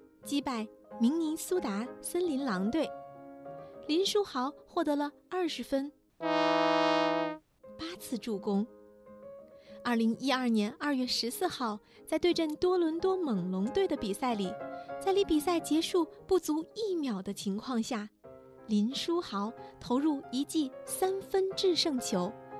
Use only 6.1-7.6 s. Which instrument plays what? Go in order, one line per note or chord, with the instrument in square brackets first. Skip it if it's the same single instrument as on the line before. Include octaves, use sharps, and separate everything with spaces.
[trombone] E3 [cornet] D#4